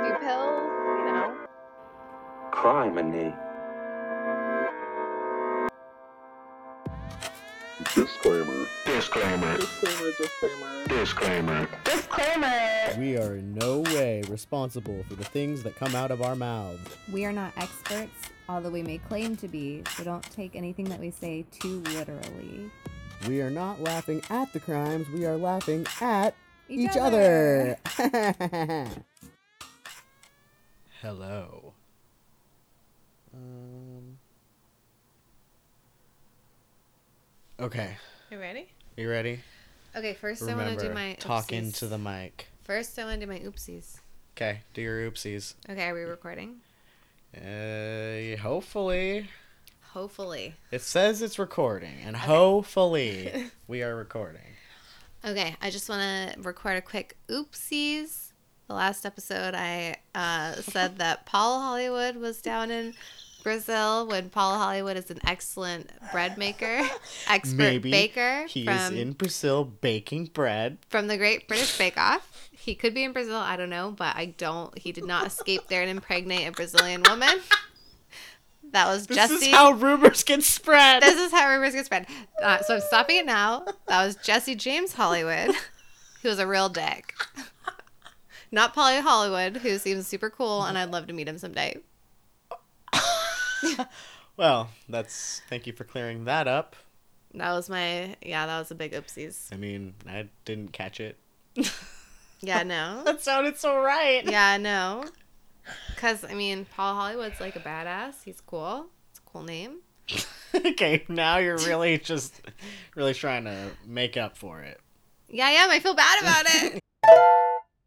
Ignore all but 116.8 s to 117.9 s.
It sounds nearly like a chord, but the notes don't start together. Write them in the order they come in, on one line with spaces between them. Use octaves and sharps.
A5 E5 B4 F5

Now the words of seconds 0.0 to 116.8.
few pills, you know. Criminy. Disclaimer. Disclaimer. Disclaimer, disclaimer. Disclaimer. Disclaimer. We are in no way responsible for the things that come out of our mouths. We are not experts, although we may claim to be, so don't take anything that we say too literally. We are not laughing at the crimes, we are laughing at each, other. Hello. Um. Okay, You ready? you ready? Okay, first I want to do my talk oopsies. into the mic. First, I want to do my oopsies. Okay, do your oopsies. Okay, are we recording? Uh, hopefully. Hopefully. It says it's recording, and hopefully we are recording. Okay, I just want to record a quick oopsies. The last episode, I uh, said that Paul Hollywood was down in Brazil when Paul Hollywood is an excellent bread maker, expert Maybe baker he from is in Brazil baking bread. from the Great British Bake Off. He could be in Brazil, I don't know, but I don't. He did not escape there and impregnate a Brazilian woman. That was This Jesse. is how rumors get spread. this is how rumors get spread. Uh, so I'm stopping it now. That was Jesse James Hollywood, who was a real dick. Not Polly Hollywood, who seems super cool, and I'd love to meet him someday. well, that's thank you for clearing that up. That was my yeah. That was a big oopsies. I mean, I didn't catch it. Yeah, no. That sounded so right. Yeah, no. Because I mean, Paul Hollywood's like a badass. He's cool. It's a cool name. okay, now you're really just really trying to make up for it. Yeah, I am. I feel bad about it.